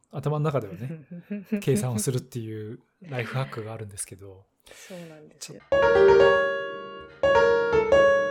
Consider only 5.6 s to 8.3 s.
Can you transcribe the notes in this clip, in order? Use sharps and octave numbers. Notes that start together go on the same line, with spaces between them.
C#5
A#4
G4
A#4
C#5
C#5
A#4
A4
C#5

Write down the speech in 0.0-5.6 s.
頭の中ではね、計算をするっていうライフハックがあるんですけど、そうなんですよ。